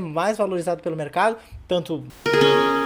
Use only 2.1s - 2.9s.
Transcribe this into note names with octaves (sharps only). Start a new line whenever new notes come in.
A#4
G#4
C#4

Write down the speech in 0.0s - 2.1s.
mais valorizado pelo mercado, tanto